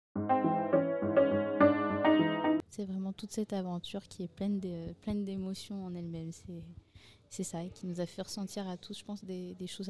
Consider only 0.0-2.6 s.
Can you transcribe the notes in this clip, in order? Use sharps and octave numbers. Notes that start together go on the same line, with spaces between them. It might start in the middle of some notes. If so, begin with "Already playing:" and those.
G#2
C4
E3
E3 C#4
G#2
C#4
G#2
G#2 D4
G#2
D#4
E3
D#4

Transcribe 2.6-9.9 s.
C'est vraiment toute cette aventure qui est pleine de- pleine d'émotions en elle-même. C'est c'est ça et qui nous a fait ressentir à tous, je pense, des, des choses